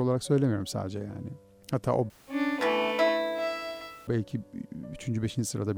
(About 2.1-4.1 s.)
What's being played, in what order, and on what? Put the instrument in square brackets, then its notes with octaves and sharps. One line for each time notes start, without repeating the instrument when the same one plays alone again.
[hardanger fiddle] C#4 D4
[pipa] B2 E3 [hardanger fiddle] A3 B4
[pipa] E4
[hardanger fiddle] E5